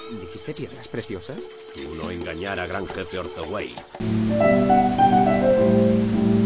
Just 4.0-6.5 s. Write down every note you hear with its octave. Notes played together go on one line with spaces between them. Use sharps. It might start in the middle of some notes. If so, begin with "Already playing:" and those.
Already playing: A2 F#3
D5
B2 G3 E5
F#5
B2 G3 G5
F#5
E5
C5
A2 G3
A2 G3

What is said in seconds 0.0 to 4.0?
¿Dijiste piedras preciosas? Tú no engañar a gran jefe Orzoway.